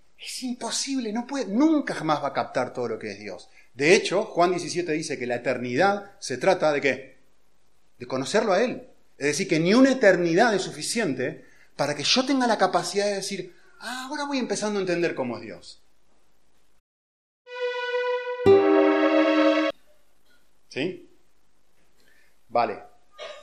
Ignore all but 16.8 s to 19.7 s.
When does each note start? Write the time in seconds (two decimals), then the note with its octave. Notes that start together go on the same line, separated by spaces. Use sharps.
17.45 B4
18.46 D#4 G4 C#5 E5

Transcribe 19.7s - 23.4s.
¿Sí? Vale.